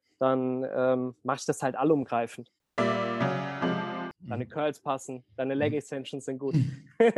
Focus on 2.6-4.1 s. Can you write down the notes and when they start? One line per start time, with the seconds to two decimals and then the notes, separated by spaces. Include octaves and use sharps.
2.78 A#2 G3 D5 E5
3.20 C#3 F#3
3.61 C3 F3 G#3